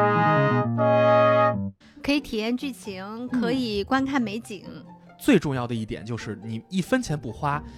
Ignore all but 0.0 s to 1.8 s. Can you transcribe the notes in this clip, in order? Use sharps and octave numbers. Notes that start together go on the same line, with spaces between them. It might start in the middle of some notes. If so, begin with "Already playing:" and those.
Already playing: A#2 G#3 D#4 G#4 D#5
E3
D#3
C#3
B2
A#2
C#4 G#4 D#5
G2